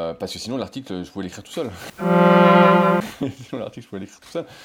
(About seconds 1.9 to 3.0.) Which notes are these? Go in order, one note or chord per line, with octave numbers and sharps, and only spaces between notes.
F3 G3